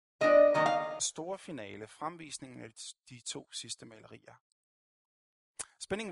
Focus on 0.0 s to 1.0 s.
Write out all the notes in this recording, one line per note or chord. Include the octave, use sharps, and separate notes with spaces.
F3 G#3 B3 D4 D#5
D#3 F#3 A#3 D#4 D#5
F5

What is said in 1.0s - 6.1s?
store finale, fremvisningen af de to sidste malerier. Spændingen